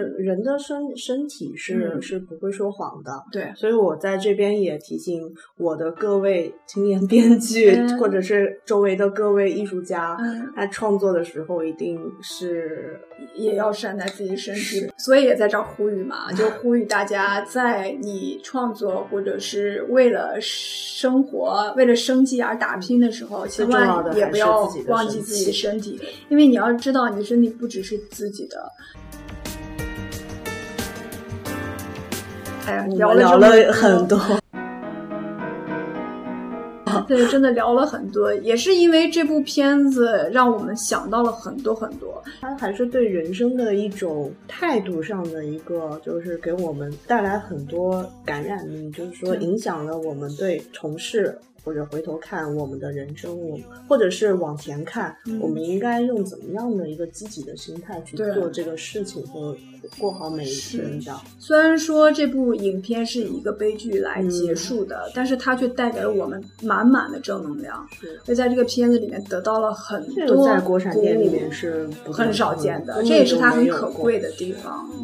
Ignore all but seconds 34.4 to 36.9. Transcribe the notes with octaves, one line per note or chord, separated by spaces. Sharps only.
F#3 B3 F#4 B4
E3 G#3 D#4
E3 G#3 D#4
D#3 F#3 A#3 E4 B4
D#3 F#3 A#3 E4 B4
F#3 B3 D#4 G#4
F#3 B3 D#4 G#4
A#3 E4 G#4